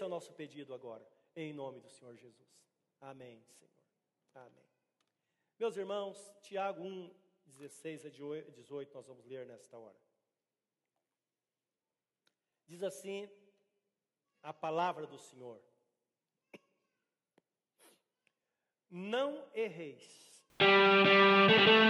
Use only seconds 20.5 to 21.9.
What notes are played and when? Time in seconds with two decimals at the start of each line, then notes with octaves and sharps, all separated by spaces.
20.61 G3
21.05 G3
21.49 A3
21.59 G3
21.67 A3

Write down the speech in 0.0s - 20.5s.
é o nosso pedido agora, em nome do Senhor Jesus. Amém, Senhor. Amém. Meus irmãos, Tiago 1, 16 a 18, nós vamos ler nesta hora. Diz assim a palavra do Senhor: Não erreis,